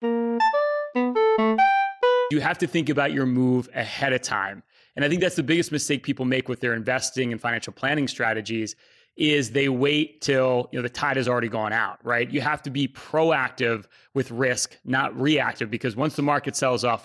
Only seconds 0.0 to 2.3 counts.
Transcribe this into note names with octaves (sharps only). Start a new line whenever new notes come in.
A#3
A5
D5
B3
A4
A3
G5
B4